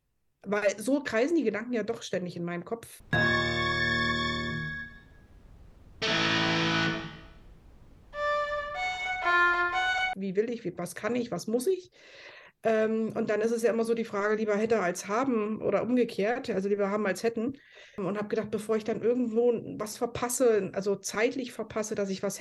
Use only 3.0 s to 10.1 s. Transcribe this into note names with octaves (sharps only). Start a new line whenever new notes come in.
D#2 A#2 C#6 G#6 A6
E3 A3
D5
F#5
F4
F#5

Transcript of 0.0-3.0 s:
weil so kreisen die Gedanken ja doch ständig in meinem Kopf.